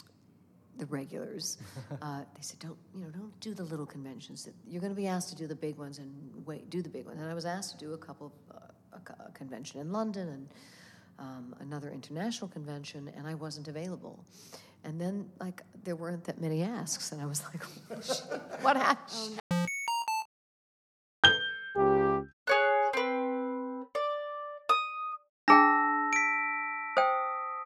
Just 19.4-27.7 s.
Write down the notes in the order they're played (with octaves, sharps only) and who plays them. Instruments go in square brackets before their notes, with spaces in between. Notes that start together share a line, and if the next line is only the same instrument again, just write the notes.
[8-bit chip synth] F3
C#7
A#5
A5
[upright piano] G6 G7
[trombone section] C#2 G4
[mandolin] G#4 C#5 F#6
C4 B4
D5
D#6
[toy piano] D4 G#4 G5 [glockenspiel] A5 E6 A#6
[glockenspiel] B6 D7
[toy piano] C5 G5 [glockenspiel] D#6